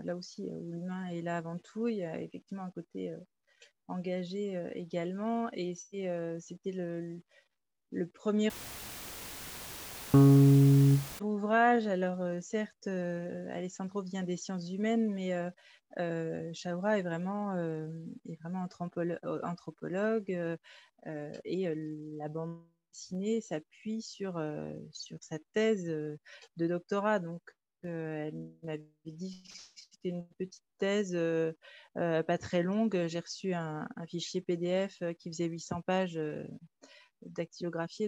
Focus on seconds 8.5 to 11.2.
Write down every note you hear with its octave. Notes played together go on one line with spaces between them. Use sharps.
C#3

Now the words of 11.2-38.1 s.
ouvrage. Alors, euh, certes, Alessandro vient des sciences humaines, mais Chavra est vraiment, est vraiment anthropologue, et la bande dessinée s'appuie sur, sur sa thèse de doctorat. Donc, elle m'avait dit une petite thèse euh, euh, pas très longue. J'ai reçu un, fichier PDF euh, qui faisait 800 pages dactylographié.